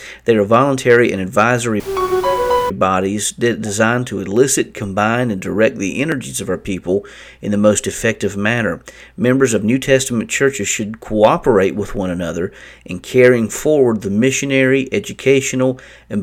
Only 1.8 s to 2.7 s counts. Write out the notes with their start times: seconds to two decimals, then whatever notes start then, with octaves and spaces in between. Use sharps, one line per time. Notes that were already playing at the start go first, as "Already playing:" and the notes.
1.86 G4
1.97 F#4 C#6
2.10 F#4
2.24 C#5 B5
2.37 B4
2.50 B5